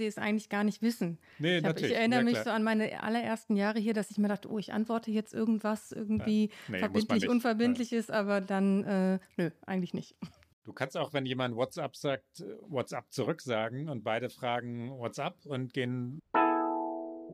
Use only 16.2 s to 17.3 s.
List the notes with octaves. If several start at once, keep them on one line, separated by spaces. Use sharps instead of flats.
B3 E4 G#4 A4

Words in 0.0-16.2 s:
es eigentlich gar nicht wissen. Nee, ich, hab, ich erinnere ja, mich so an meine allerersten Jahre hier, dass ich mir dachte, oh, ich antworte jetzt irgendwas irgendwie ja. nee, verbindlich, unverbindlich ist, aber dann, äh, nö, eigentlich nicht. Du kannst auch, wenn jemand WhatsApp sagt, WhatsApp zurücksagen und beide fragen WhatsApp und gehen